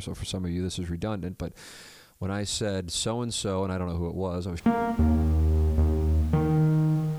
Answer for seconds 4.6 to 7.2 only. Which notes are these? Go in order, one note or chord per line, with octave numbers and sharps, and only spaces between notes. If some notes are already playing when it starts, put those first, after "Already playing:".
A#3
D#2
D#2
D#3